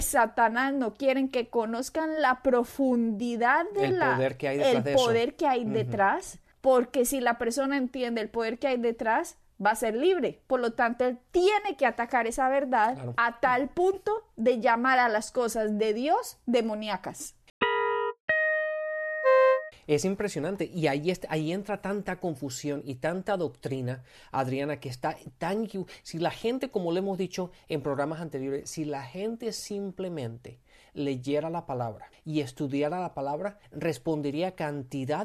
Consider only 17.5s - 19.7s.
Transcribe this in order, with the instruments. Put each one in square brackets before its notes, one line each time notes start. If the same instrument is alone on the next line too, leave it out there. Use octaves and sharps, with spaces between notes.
[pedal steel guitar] G#4 A#4 B5
D#5
[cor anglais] C5